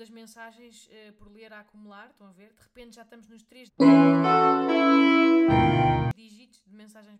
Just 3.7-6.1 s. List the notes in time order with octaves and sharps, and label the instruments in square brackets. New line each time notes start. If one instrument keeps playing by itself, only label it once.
[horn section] E3 [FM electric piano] C#4 B4 C6
[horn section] F#4 A4
E4
[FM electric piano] D2 G#2 B2 [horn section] D#3 F4 G5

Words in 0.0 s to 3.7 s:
as mensagens uh, por ler a acumular, estão a ver? De repente já estamos nos três